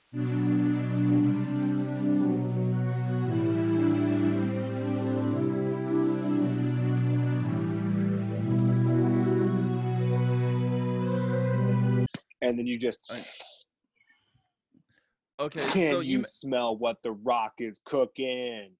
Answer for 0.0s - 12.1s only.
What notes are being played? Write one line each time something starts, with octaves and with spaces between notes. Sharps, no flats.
B2 F#3 D4
C3 G3 D4
B2 F#3
F#4
A2 E3 G3 E4
D4
A2 G3 C4
D4
C3 G3 E4
D4
B2 F#3 D4
A2 E3 G3
B2 G3 E4
F#4
B2 F#3
B4
B2 F#3 B4
C5
B2 G3 B4